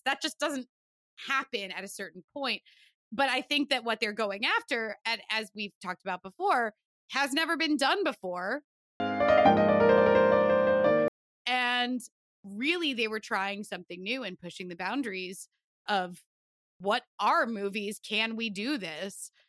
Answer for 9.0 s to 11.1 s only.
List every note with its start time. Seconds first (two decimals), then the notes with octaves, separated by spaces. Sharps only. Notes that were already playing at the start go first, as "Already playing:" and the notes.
Already playing: G#2 G#3 C4 F5
9.20 D5
9.28 D#5
9.38 F5
9.45 G#2 F3 A#3 F4 G5
9.57 D#5
9.68 D5
9.80 A#4
9.89 C5
9.98 D5
10.06 A#4
10.15 C5
10.32 D5
10.49 C5
10.67 C5
10.84 D#3 A#3 D5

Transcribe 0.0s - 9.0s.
That just doesn't happen at a certain point. But I think that what they're going after, and as we've talked about before, has never been done before.